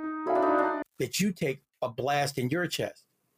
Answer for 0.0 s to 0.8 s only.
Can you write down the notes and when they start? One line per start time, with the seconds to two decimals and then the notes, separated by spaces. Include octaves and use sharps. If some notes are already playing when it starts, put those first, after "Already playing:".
Already playing: D#4
0.26 E4 F#4 A4 D5 F5 G#5
0.35 D4
0.42 D#4
0.58 D4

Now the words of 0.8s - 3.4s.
that you take a blast in your chest